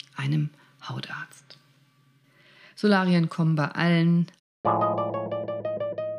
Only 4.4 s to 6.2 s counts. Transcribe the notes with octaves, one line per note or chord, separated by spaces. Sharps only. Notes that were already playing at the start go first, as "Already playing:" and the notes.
A2 F3 G#3 D5
D#5
D5
C#5
D5
D5
D#5
D5
D#5